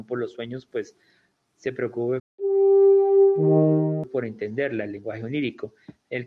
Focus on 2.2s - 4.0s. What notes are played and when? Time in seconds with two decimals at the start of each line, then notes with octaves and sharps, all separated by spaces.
2.40 G4
3.37 D#3